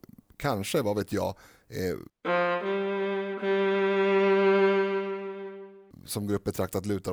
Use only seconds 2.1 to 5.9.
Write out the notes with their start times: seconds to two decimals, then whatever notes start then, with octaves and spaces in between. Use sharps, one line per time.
2.25 F3
2.63 G3
3.40 G3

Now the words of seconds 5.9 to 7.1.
som grupp betraktat lutar